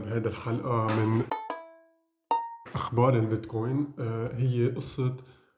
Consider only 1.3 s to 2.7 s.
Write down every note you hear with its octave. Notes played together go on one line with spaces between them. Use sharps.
A4
E4
A#5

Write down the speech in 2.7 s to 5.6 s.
أخبار البيتكوين آه، هي قصة